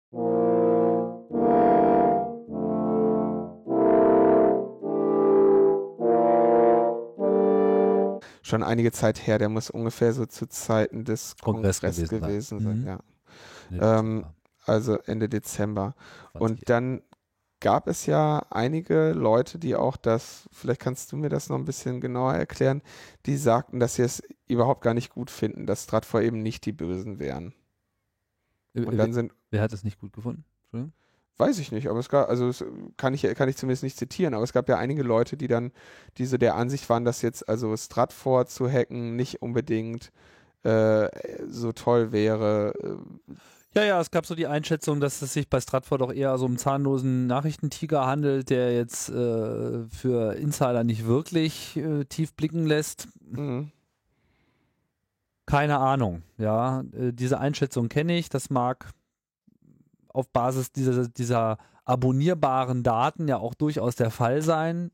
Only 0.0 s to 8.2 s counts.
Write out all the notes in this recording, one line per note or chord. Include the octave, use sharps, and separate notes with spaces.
A#2 F3 A#3 E4
E2 D3 G3 A#3 E4
F2 D3 A3
C3 G3 A#3 E4 A4
E3 A3 D4 G4
E3 A#3 F4 A#4 D5
G3 A#3 D4 A4 D5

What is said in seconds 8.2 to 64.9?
schon einige Zeit her. Der muss ungefähr so zu Zeiten des Kongress, Kongress gewesen, gewesen, sein. Mhm. Ja. Ähm, also Ende Dezember. Und dann gab es ja einige Leute, die auch das, vielleicht kannst du mir das noch ein bisschen genauer erklären, die sagten, dass sie es überhaupt gar nicht gut finden, dass Stratfor eben nicht die Bösen wären. Und dann sind. Wer hat es nicht gut gefunden? Weiß ich nicht, aber es gab, also es kann ich, kann ich zumindest nicht zitieren, aber es gab ja einige Leute, die dann diese der Ansicht waren, dass jetzt also Stratfor zu hacken nicht unbedingt äh, so toll wäre. Äh, ja, ja, es gab so die Einschätzung, dass es sich bei Stratford doch eher so um zahnlosen Nachrichtentiger handelt, der jetzt äh, für Insider nicht wirklich äh, tief blicken lässt. Mhm. Keine Ahnung, ja. Äh, diese Einschätzung kenne ich. Das mag auf Basis dieser, dieser abonnierbaren Daten ja auch durchaus der Fall sein.